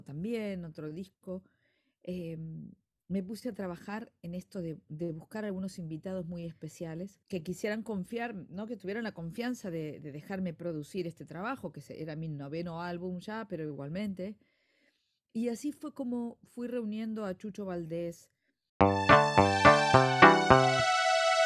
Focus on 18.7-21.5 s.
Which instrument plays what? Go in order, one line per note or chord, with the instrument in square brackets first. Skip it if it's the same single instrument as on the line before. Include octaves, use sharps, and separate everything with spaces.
[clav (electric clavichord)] G2 [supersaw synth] A5
[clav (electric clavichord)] D3 A3 D4
[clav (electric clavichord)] G2 [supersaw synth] G5
[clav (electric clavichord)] D3 A3 D4
[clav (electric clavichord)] C3 [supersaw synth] F#5
[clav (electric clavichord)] E3 G3 D4 F#4
[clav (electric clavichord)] C3 [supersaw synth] E5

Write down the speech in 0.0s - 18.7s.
también, otro disco, em, me puse a trabajar en esto de, buscar algunos invitados muy especiales que quisieran confiar, ¿no? que tuvieran la confianza de, dejarme producir este trabajo, que era mi noveno álbum ya, pero igualmente. Y así fue como fui reuniendo a Chucho Valdés,